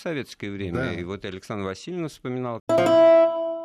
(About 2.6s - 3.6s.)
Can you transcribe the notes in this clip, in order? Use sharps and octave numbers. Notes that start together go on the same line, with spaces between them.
E4
F3
E4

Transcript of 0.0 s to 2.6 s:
советское время. Да. И вот Александр Васильевна вспоминал,